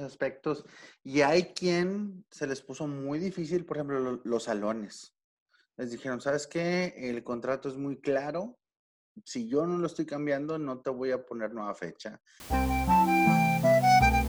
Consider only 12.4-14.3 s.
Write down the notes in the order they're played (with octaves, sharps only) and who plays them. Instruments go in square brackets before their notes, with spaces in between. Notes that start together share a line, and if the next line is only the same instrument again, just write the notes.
[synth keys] C2 C3 G3 C4 [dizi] G5
[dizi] G5
[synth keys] F#3 C4 E4 [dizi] A5
[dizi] G5
[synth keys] C3 E3 A3
[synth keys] C3 G3 B3 [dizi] E5
[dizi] F#5
[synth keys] C2 B2 A3 [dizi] G5
[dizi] G5